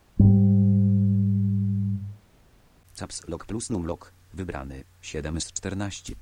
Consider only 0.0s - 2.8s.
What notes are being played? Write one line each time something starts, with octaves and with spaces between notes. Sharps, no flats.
G#2 G3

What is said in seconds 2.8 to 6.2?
Caps Lock plus Numlock. Wybrany. 7 z 14.